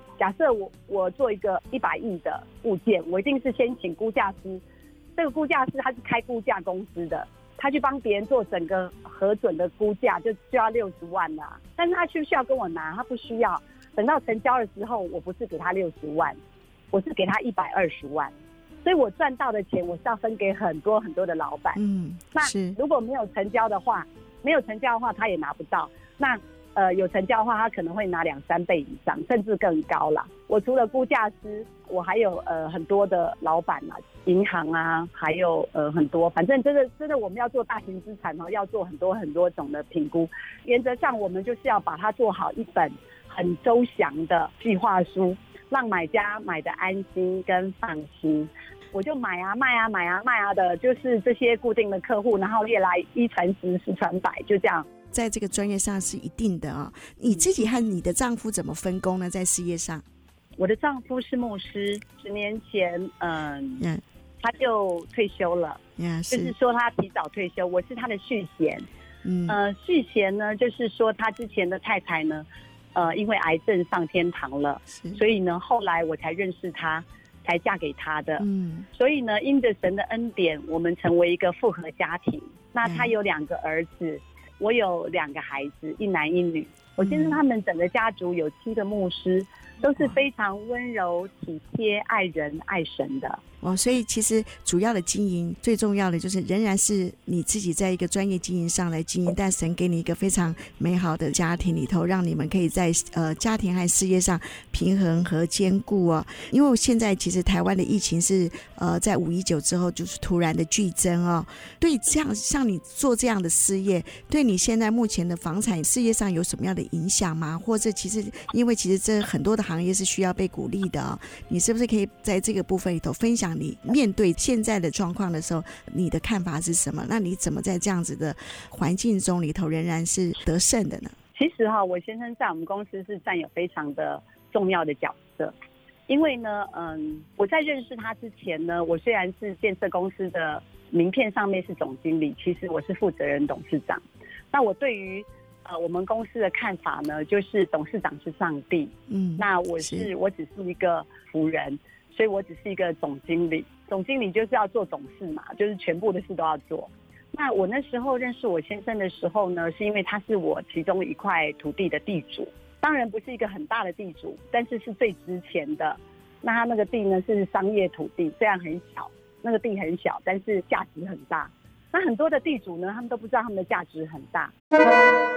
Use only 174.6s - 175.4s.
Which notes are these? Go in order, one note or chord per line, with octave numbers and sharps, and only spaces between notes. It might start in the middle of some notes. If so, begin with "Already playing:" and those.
D#4
B4
A#3
B4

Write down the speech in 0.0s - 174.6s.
假设我我做一个一百亿的物件，我一定是先请估价师，这个估价师他是开估价公司的。他去帮别人做整个核准的估价，就就要六十万了。但是他需不需要跟我拿？他不需要。等到成交了之后，我不是给他六十万，我是给他一百二十万。所以我赚到的钱，我是要分给很多很多的老板。嗯，那如果没有成交的话，没有成交的话，他也拿不到。那。呃，有成交的话，他可能会拿两三倍以上，甚至更高啦。我除了估价师，我还有呃很多的老板啊，银行啊，还有呃很多，反正真的真的，我们要做大型资产哦，要做很多很多种的评估。原则上，我们就是要把它做好一本很周详的计划书，让买家买得安心跟放心。我就买啊卖啊买啊卖啊的，就是这些固定的客户，然后越来一传十，十传百，就这样。在这个专业上是一定的啊，你自己和你的丈夫怎么分工呢？在事业上，我的丈夫是牧师，十年前，嗯，嗯，他就退休了，嗯，就是说他提早退休，我是他的续弦，嗯，呃，续弦呢，就是说他之前的太太呢，呃，因为癌症上天堂了，所以呢，后来我才认识他。才嫁给他的。嗯，所以呢，因着神的恩典，我们成为一个复合家庭。那他有两个儿子，嗯、我有两个孩子，一男一女。我先生他们整个家族有七个牧师，都是非常温柔、体贴、爱人、爱神的。哦，所以其实主要的经营最重要的就是仍然是你自己在一个专业经营上来经营，但神给你一个非常美好的家庭里头，让你们可以在呃家庭和事业上平衡和兼顾哦。因为现在其实台湾的疫情是呃在五一九之后就是突然的剧增哦，对这样像你做这样的事业，对你现在目前的房产事业上有什么样的影响吗？或者其实因为其实这很多的行业是需要被鼓励的哦，你是不是可以在这个部分里头分享？你面对现在的状况的时候，你的看法是什么？那你怎么在这样子的环境中里头仍然是得胜的呢？其实哈，我先生在我们公司是占有非常的重要的角色，因为呢，嗯，我在认识他之前呢，我虽然是建设公司的名片上面是总经理，其实我是负责人董事长。那我对于呃我们公司的看法呢，就是董事长是上帝，嗯，那我是，是我只是一个仆人。所以我只是一个总经理，总经理就是要做董事嘛，就是全部的事都要做。那我那时候认识我先生的时候呢，是因为他是我其中一块土地的地主，当然不是一个很大的地主，但是是最值钱的。那他那个地呢是商业土地，虽然很小，那个地很小，但是价值很大。那很多的地主呢，他们都不知道他们的价值很大。